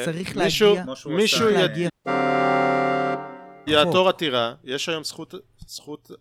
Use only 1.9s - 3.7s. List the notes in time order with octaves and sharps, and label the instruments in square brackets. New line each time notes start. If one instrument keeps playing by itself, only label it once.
[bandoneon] D3 F#3 C4 G4 F5